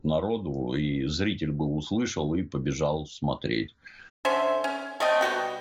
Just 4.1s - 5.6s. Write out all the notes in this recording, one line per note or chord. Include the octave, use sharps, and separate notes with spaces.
D3 C#4 C5 E5
C#4
A3 C4 D#5 G5
B2 G3 F#4 G5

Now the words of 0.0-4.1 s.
народу, и зритель бы услышал и побежал смотреть.